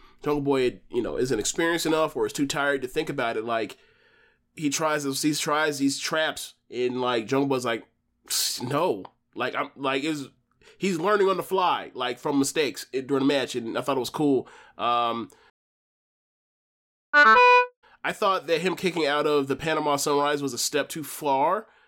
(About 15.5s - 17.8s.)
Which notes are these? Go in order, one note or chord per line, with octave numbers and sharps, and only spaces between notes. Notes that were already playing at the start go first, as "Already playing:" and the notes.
D4
A3
B4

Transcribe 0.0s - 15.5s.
Jungle Boy you know isn't experienced enough or is too tired to think about it like he tries he tries these traps and like Jungle Boy's like no like I'm like is he's learning on the fly like from mistakes during the match and I thought it was cool um